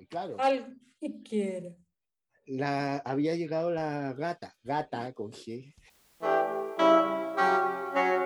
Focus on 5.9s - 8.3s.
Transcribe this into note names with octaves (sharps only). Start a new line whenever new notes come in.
E3 A3 D4 G4
C#3 G3 C#4 E4
C#3 F#3 C#4 G4
F#3 C#4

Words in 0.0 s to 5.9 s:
Y claro, Algo que quiera. la, había llegado la gata, gata con G,